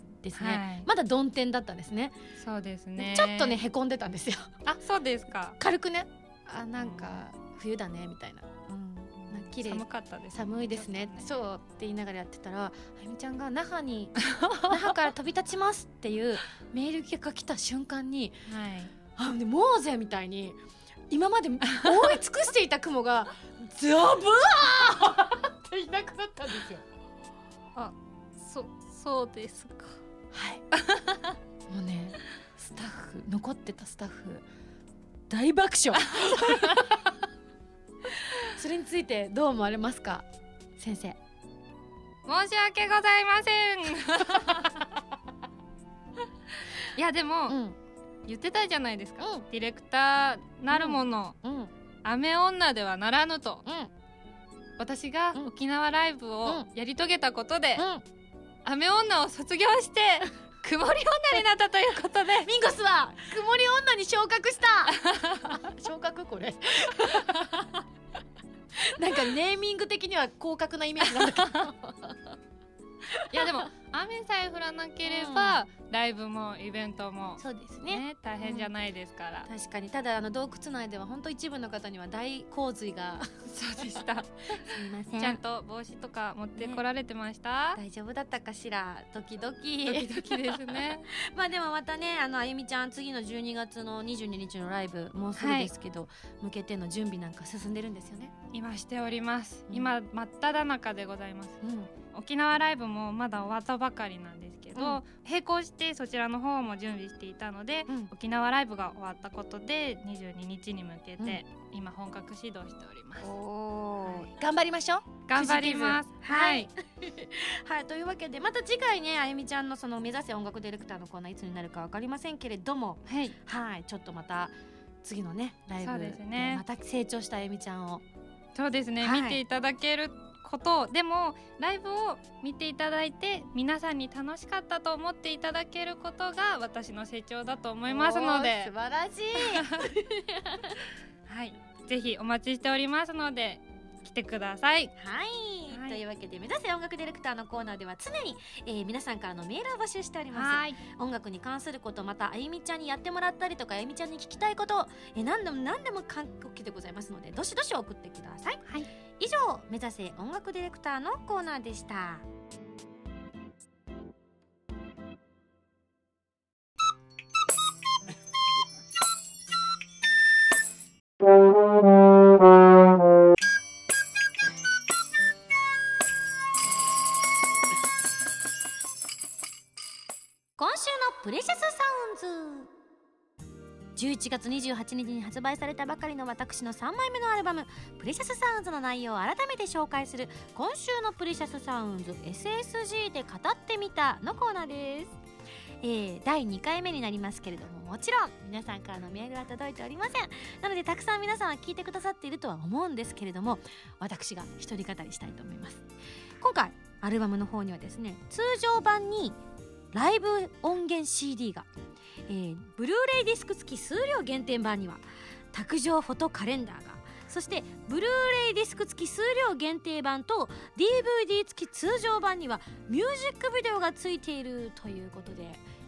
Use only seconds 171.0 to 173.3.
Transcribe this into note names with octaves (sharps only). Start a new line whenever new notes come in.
G3
G#3
G3
F#3
F3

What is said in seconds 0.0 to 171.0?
ですね、はい。まだ曇天だったんですね。そうですね。ちょっとねへこんでたんですよ。あそうですか。軽くね。あなんか冬だねみたいな、うん、綺麗。寒かったです寒いですね。ちょっとそう。って言いながらやってたらあゆみちゃんが那覇に那覇から飛び立ちますっていうメールが来た瞬間にはい。あのねモーゼみたいに今まで覆い尽くしていた雲がザブワーっていなくなったんですよ。そそうですか。はい。もうねスタッフ残ってたスタッフ大爆笑それについてどう思われますか？先生。申し訳ございません。いやでも、ん。言ってたじゃないですか、うん。ディレクターなるもの、うん。雨女ではならぬと。うん。私がうん。沖縄ライブをやり遂げたことで、うん。雨女を卒業して曇り女になったということで。ミンゴスは曇り女に昇格した。昇格？これなんかネーミング的には広角なイメージなんだけど。いやでも雨さえ降らなければ、ライブもイベントもそうですね。大変じゃないですから、確かに。ただあの洞窟内では本当一部の方には大洪水が。そうでした。すみませちゃんと帽子とか持ってこられてました、大丈夫だったかしら？ドキドキ。ドキドキですね。まあでもまたねあのあゆみちゃん次の12月の22日のライブもうすぐですけど、向けての準備なんか進んでるんですよね。今しております、うん。今真っ只中でございます。うん。沖縄ライブもまだ終わったばかりなんですけど、うん。並行してそちらの方も準備していたので、うん。沖縄ライブが終わったことで22日に向けて、今本格始動しております。おー。頑張りましょう。頑張ります。はい。はい。というわけでまた次回ねあゆみちゃんのその目指せ音楽ディレクターのコーナーいつになるかわかりませんけれどもはい。はい。ちょっとまた次のねライブですね。また成長したあゆみちゃんを。そうですね、はい。見ていただけることでもライブを見ていただいて皆さんに楽しかったと思っていただけることが私の成長だと思いますので。素晴らしい。はい。ぜひお待ちしておりますので来てください。はい、はい。というわけで目指せ音楽ディレクターのコーナーでは常に、えー皆さんからのメールを募集しております。はい。音楽に関することまたあゆみちゃんにやってもらったりとかあゆみちゃんに聞きたいこと、えー何でも何でも関係でございます。のでどしどし送ってください、はい。以上目指せ音楽ディレクターのコーナーでした